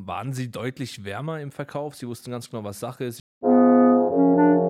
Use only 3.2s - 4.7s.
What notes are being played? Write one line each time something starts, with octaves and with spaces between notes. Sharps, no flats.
G#2 F3 B3
F#2 C#3 F3 C#4
D4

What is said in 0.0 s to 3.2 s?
waren sie deutlich wärmer im Verkauf. Sie wussten ganz genau, was Sache ist.